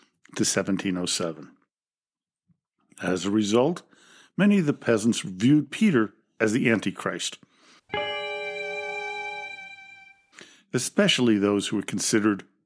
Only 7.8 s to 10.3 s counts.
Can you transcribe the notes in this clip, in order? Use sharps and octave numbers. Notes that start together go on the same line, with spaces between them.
G#4 D5 G5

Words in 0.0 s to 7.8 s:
1707. As a result, many of the peasants viewed Peter as the Antichrist,